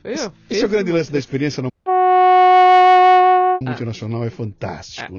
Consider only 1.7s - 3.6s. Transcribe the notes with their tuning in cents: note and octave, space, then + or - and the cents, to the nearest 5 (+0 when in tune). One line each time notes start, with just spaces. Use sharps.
F#4 -15